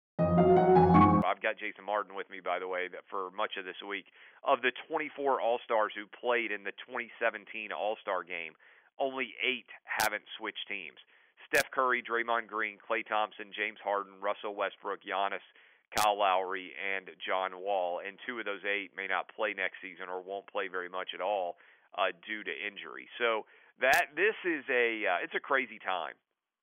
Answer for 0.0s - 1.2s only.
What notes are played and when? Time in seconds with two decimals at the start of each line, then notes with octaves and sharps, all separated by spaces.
0.19 F2 D#5
0.37 F#3 F5
0.56 F#3 F#5
0.75 F2 G#5
0.94 G#2 C#6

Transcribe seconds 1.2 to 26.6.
I've got Jason Martin with me, by the way, for much of this week. Of the 24 All Stars who played in the 2017 All Star game, only eight haven't switched teams. Steph Curry, Draymond Green, Klay Thompson, James Harden, Russell Westbrook, Giannis, Kyle Lowry and John Wall, and two of those eight may not play next season or won't play very much at all uh, due to injury. So that this is a uh, it's a crazy time.